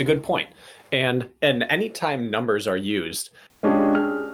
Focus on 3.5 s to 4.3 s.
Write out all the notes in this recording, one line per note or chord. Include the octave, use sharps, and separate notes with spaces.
G#3 C#4 D4 F4 G4 G#4
G#4 F6